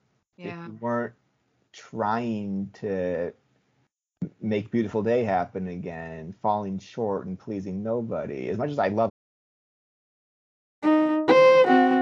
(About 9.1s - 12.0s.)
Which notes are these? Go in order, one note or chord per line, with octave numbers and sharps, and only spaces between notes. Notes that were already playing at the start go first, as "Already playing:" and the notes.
D#4
C5
C4 F#4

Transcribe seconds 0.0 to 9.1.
yeah. if you weren't trying to make beautiful day happen again falling short and pleasing nobody as much as i love